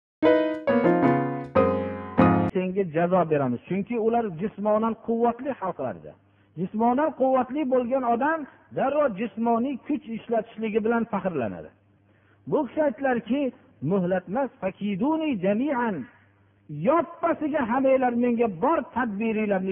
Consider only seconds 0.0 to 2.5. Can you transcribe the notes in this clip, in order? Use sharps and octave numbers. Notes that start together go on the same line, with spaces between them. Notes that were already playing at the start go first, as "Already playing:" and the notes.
D#4 E4 B4 D#5
A#3 B3 C#5
F3 C4 D#4 F4
C#3 B3 F4
F#2 G#3 C4 D#6
F2 G#2 F3 D#6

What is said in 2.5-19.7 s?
senga jazo beramiz. Chunki ular jismonan quvvatli xalqlar edi jismonan quvvatli bo'lgan odam darrov jismoniy kuch ishlatishligi bilan faxrlanadi. Bu kishi aytdilarki muhlat emas yoppasiga hammanglar menga bor tadbiringlarni